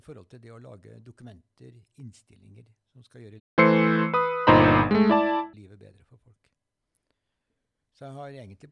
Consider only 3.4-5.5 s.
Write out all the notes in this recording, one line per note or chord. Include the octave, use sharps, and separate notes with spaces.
E3 A3 C5 E6 C7 C#7
B4 D#6
G1 A#2 D#4 C5 A#5 B5
G#3 A3
E4 D5 A5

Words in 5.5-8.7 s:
livet bedre for folk. Så jeg har egentlig